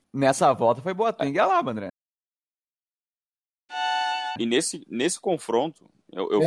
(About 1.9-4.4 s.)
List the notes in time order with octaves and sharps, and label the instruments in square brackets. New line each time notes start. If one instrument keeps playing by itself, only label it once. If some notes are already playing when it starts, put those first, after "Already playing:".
[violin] F#5 A5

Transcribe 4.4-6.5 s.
E nesse, nesse confronto, eu, eu É?